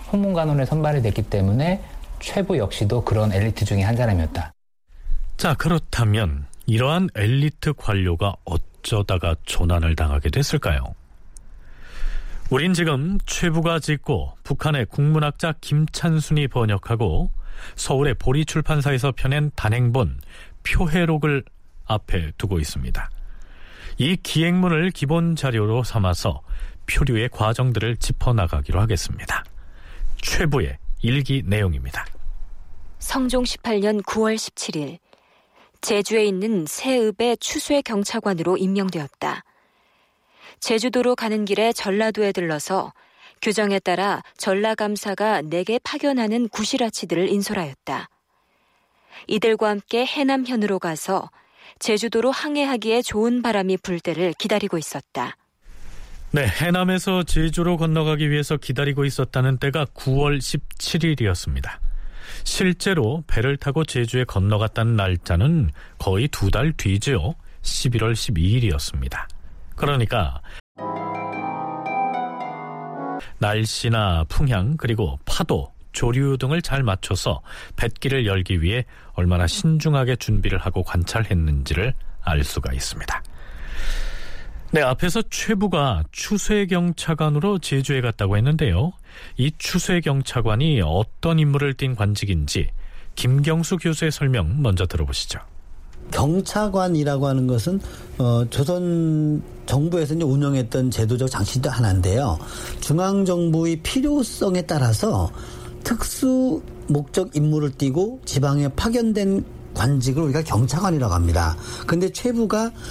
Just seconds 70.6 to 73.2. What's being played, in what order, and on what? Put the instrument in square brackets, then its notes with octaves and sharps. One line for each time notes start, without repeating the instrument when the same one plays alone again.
[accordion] G#2 E3 G3 C4 E4 [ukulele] D#5
[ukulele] F5
G5
[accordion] C3 E3 A3 C4 D#4 [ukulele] G5
[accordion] F3 G#3 B3 E4 [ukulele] G5
[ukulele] F#5
[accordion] D#3 G#3 B3 D4 F#4 [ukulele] F5
[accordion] E3 A3 C#4 F#4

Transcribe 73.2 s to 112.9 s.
날씨나 풍향 그리고 파도, 조류 등을 잘 맞춰서 뱃길을 열기 위해 얼마나 신중하게 준비를 하고 관찰했는지를 알 수가 있습니다. 네, 앞에서 최부가 추쇠경차관으로 제주에 갔다고 했는데요. 이 추쇠경차관이 어떤 임무를 띈 관직인지 김경수 교수의 설명 먼저 들어보시죠. 경차관이라고 하는 것은 어, 조선 정부에서 이제 운영했던 제도적 장치도 하나인데요. 중앙 정부의 필요성에 따라서 특수 목적 임무를 띠고 지방에 파견된 관직을 우리가 경차관이라고 합니다. 근데 최부가